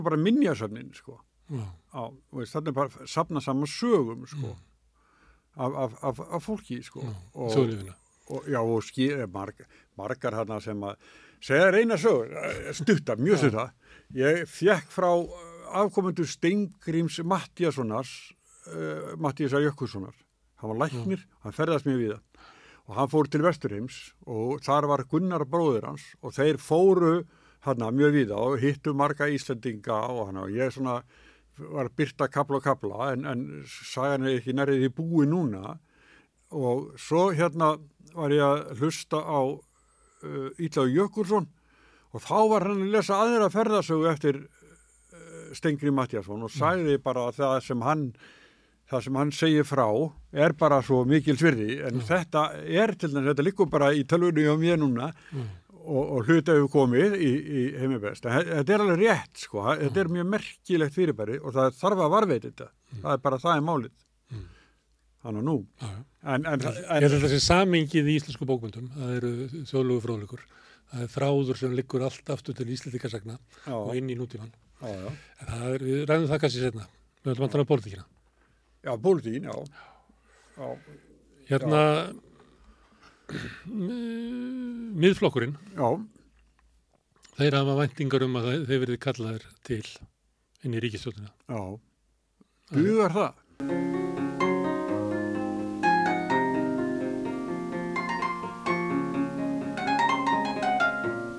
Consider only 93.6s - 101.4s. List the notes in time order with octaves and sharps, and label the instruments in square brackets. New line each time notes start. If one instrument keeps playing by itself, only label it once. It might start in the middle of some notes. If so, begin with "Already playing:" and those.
Already playing: [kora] C#3
F3
F#4
C#3
[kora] F#3 [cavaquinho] C6
[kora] D#4
G#2
F4
C4
C4
[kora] F3 [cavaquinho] G#5
[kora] D#4 [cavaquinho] F#5
[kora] C3 [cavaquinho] A#5
[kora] D#3
F4
C3
A#3
F3
F3
[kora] F4 [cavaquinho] C6
[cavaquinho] A#5
[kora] A#3 [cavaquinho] C6
[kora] A#3
[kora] F3 [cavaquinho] C#6
[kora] C#3
C#3
G#3
C#3
[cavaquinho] F#5
[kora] C#3 [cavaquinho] G#5
[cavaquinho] A#5
[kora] C4 [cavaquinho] C6
[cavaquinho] A#5
[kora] G#3
[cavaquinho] G#5
[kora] G#3
[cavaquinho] F#5
[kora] G#3 [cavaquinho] F5
[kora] A#2